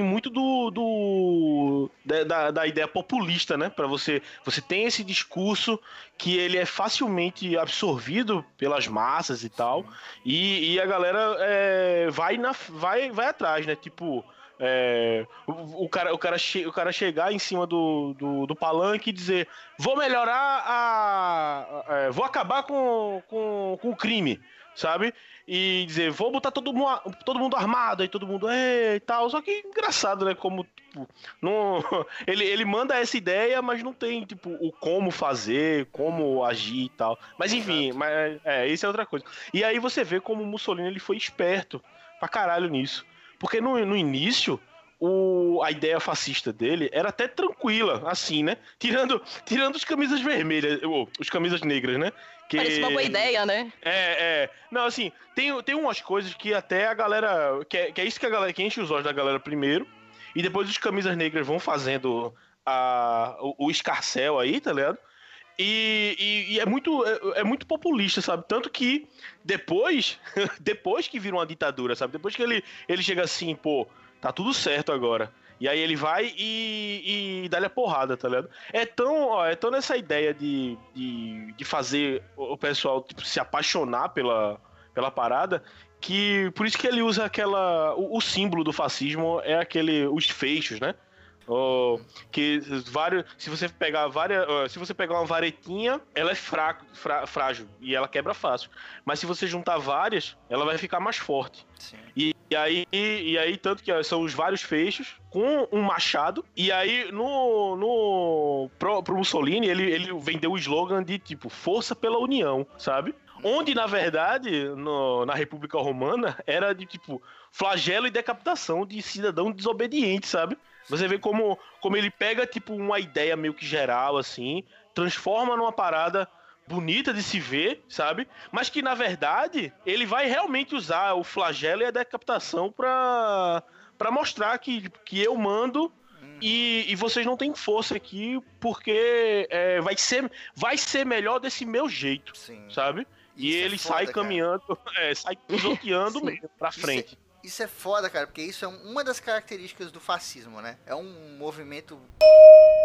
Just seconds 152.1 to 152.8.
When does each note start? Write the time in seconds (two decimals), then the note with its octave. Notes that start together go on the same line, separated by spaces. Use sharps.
152.21 D#5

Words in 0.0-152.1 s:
muito do, do da, da, ideia populista, né? Para você, você tem esse discurso que ele é facilmente absorvido pelas massas e tal, e, e a galera é, vai na, vai, vai atrás, né? Tipo é, o, o, cara, o, cara che, o cara chegar em cima do, do, do palanque e dizer: vou melhorar a. a é, vou acabar com, com, com o crime sabe? E dizer, vou botar todo mundo, todo mundo armado, aí todo mundo é e tal. Só que engraçado, né? Como, tipo, não, ele, ele manda essa ideia, mas não tem, tipo, o como fazer, como agir e tal. Mas enfim, mas, é, isso é outra coisa. E aí você vê como o Mussolini ele foi esperto pra caralho nisso. Porque no, no início, o, a ideia fascista dele era até tranquila, assim, né? Tirando, tirando os camisas vermelhas, ou, os camisas negras, né? Que... Parece uma boa ideia, né? É, é. Não, assim, tem, tem umas coisas que até a galera. Que é, que é isso que a galera. Que enche os olhos da galera primeiro. E depois os camisas negras vão fazendo a, o, o escarcel aí, tá ligado? E, e, e, é, muito, é, é, muito populista, sabe? Tanto que depois, depois que vira uma ditadura, sabe? Depois que ele, ele chega assim, pô, tá tudo certo agora. E aí ele vai e, e dá-lhe a porrada, tá ligado? É tão, ó, é tão nessa ideia de, de, de fazer o pessoal tipo, se apaixonar pela, pela parada que por isso que ele usa aquela. O, o símbolo do fascismo é aquele. os feixes, né? Oh, que vários, se você pegar várias, se você pegar uma varetinha, ela é fraco, fra, frágil e ela quebra fácil. Mas se você juntar várias, ela vai ficar mais forte. E, e, aí, e, e, aí tanto que são os vários fechos com um machado. E aí no no pro, pro Mussolini ele, ele vendeu o slogan de tipo força pela união, sabe? Onde, na verdade, no, na República Romana, era de tipo flagelo e decapitação de cidadão desobediente, sabe? Você vê como, como ele pega, tipo, uma ideia meio que geral, assim, transforma numa parada bonita de se ver, sabe? Mas que, na verdade, ele vai realmente usar o flagelo e a decapitação pra, pra mostrar que, que eu mando e, e, vocês não têm força aqui porque é, vai, ser, vai ser melhor desse meu jeito, Sim. sabe? E Isso é ele é foda, sai caminhando, é, sai pisoteando mesmo pra frente. Isso é foda, cara, porque isso é uma das características do fascismo, né? É um movimento